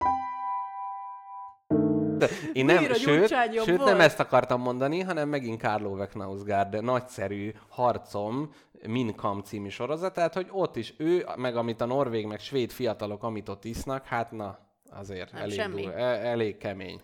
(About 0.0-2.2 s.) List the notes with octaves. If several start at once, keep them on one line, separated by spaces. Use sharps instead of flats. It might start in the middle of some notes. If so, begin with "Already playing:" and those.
G5 B5
G2 D#3 A3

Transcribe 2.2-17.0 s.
a- én nem, Újra sőt, sőt nem volt. ezt akartam mondani, hanem megint Karlo Knausgaard nagyszerű harcom, Minkam című sorozat, tehát hogy ott is ő, meg amit a norvég, meg svéd fiatalok, amit ott isznak, hát na, azért Nem elég, semmi. dur, e- elég kemény.